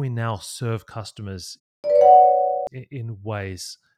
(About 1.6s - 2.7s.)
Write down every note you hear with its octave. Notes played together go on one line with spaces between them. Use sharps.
D5
B4
C#5
F#5